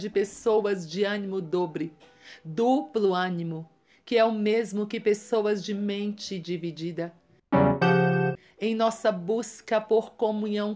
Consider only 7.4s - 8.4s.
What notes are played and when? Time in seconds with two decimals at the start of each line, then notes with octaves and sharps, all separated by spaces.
7.52 E2 C#3 F#3 G3 C#4
7.81 C#3 F3 G4 F#5 G6 E7